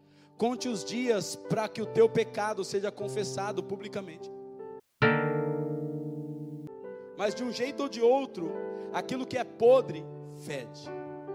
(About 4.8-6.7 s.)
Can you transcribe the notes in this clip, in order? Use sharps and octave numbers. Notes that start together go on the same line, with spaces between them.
D3 D#3 A#3